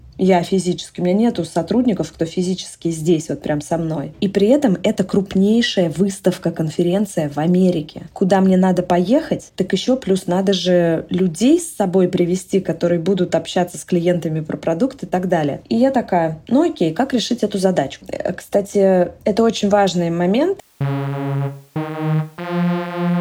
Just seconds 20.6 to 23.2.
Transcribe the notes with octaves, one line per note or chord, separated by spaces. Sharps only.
C#3
D#3
F3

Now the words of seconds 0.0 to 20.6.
я физически, у меня нету сотрудников, кто физически здесь, вот прям со мной. И при этом это крупнейшая выставка, конференция в Америке. Куда мне надо поехать, так еще плюс надо же людей с собой привести, которые будут общаться с клиентами про продукт и так далее. И я такая, ну окей, как решить эту задачу? Э, кстати, это очень важный момент.